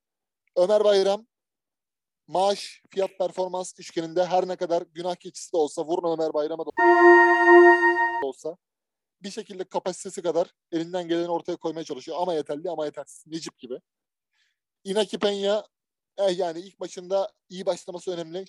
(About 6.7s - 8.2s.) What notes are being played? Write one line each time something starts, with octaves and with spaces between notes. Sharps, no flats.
F4 A#5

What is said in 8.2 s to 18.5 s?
olsa bir şekilde kapasitesi kadar elinden geleni ortaya koymaya çalışıyor. Ama yeterli ama yetersiz. Necip gibi. Inaki Peña Eh yani ilk maçında iyi başlaması önemli.